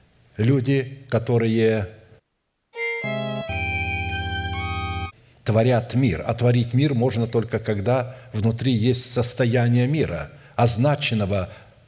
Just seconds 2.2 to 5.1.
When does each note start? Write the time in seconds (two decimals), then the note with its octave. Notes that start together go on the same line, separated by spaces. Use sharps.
2.74 A#4 C7
3.04 C3 G#3 E5
3.49 E2 G2 G5 D7 D#7
4.11 G6
4.56 C#6 D#6